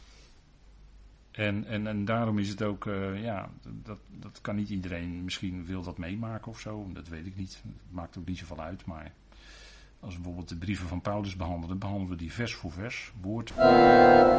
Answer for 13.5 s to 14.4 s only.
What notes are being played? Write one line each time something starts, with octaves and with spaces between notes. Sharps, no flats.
A#2 D#3 B3 C4 E5 F5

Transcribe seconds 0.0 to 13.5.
En, en, en daarom is het ook, uh, ja, dat, dat kan niet iedereen misschien wil dat meemaken of zo. Dat weet ik niet. Het maakt ook niet zoveel uit. Maar als we bijvoorbeeld de brieven van Paulus behandelen, behandelen we die vers voor vers, woord